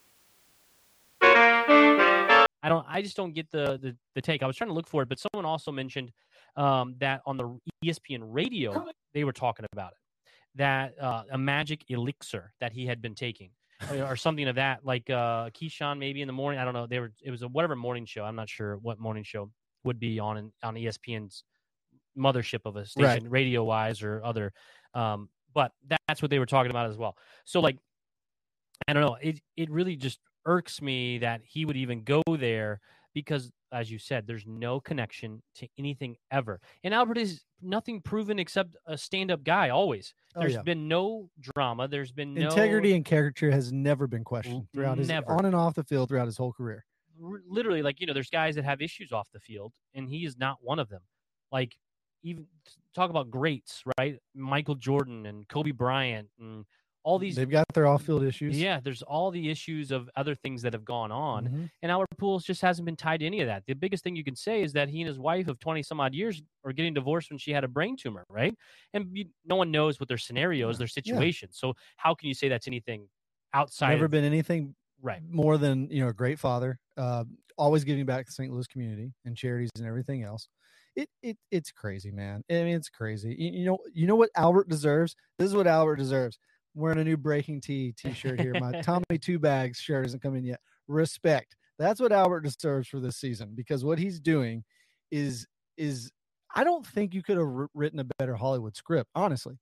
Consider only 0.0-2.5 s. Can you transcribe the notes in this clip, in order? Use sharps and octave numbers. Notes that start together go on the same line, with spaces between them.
B3 F4 F#4 A#4 C#5
A#3
A3 D4
F3 G3
A#3 C#4 A4 D5 F5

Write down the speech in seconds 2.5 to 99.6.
I don't. I just don't get the the, the take. I was trying to look for it, but someone also mentioned um, that on the ESPN radio they were talking about it. That uh, a magic elixir that he had been taking, or, or something of that, like uh, Keyshawn maybe in the morning. I don't know. They were. It was a whatever morning show. I'm not sure what morning show would be on in, on ESPN's mothership of a station, radio wise or other. Um, but that's what they were talking about as well. So like, I don't know. It it really just irks me that he would even go there because, as you said, there's no connection to anything ever. And Albert is nothing proven except a stand up guy. Always. Oh, There's yeah. been no drama. There's been no Integrity and character has never been questioned throughout his on and off the field throughout his whole career. literally like you know there's guys that have issues off the field and he is not one of them like even talk about greats right? Michael jordan and kobe bryant and all these They've got their off field issues. yeah there's all the issues of other things that have gone on Mhm. and albert pujols just hasn't been tied to any of that. The biggest thing you can say is that he and his wife of 20 some odd years are getting divorced when she had a brain tumor right? And you, no one knows what their scenarios their situation. So how can you say that's anything outside Never of, been anything right. more than you know a great father uh always giving back to the st louis community and charities and everything else. It, it it's crazy man. I mean it's crazy. You, you know you know what albert deserves? This is what albert deserves. Wearing a new BreakingT t-shirt here. My tommy two bags shirt hasn't come in yet. Respect. That's what albert deserves for this season because what he's doing is is i don't think you could have written a better hollywood script honestly.